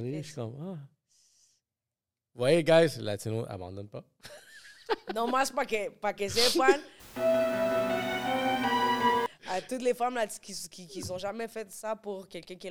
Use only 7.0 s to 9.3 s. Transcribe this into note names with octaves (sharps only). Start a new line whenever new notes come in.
B2 E5
B2
G3 E5
B2
B2 F#5
B2
C4 G5
B2
A#3 B5
B2
A#3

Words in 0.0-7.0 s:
l'ai, je suis comme, ah. Vous voyez, guys, latino abandonne pas. Non, más para que, pa que sepan,